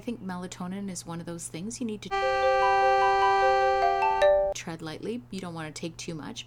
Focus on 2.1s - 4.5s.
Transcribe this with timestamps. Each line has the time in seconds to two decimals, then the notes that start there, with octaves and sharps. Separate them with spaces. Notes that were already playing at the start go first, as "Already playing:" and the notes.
Already playing: G4
2.22 C5
2.42 C5
2.62 B5
2.82 C5
3.02 B5
3.22 B5
3.42 C5
3.62 C5
3.82 F5
4.02 A5
4.22 D5